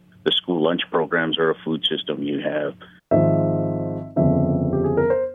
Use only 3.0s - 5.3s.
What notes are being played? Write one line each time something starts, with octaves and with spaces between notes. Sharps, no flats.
G#1 G#2 F3 E5
G1 F2 C#3 F3 E5
G4
G#4
A#4
C5